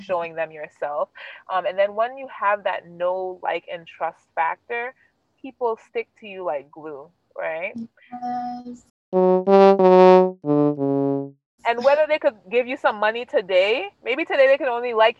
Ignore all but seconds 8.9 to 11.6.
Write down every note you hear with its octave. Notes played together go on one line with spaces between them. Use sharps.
F#3
G3
F#3
D3
C#3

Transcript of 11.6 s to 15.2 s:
And whether they could give you some money today, maybe today they can only like